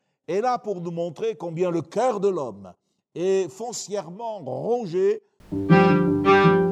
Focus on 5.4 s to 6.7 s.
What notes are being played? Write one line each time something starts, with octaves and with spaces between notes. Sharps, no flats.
G2
F3 G3 G4
D3
G2
G2 G3 G4
F3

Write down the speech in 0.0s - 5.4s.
est là pour nous montrer combien le cœur de l'homme est foncièrement rongé